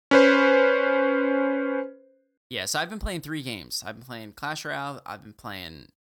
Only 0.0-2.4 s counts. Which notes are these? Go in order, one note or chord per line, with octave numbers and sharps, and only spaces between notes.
C#4 B4 C5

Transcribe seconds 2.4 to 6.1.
Yeah, so I've been playing three games. I've been playing Clash Royale, I've been playing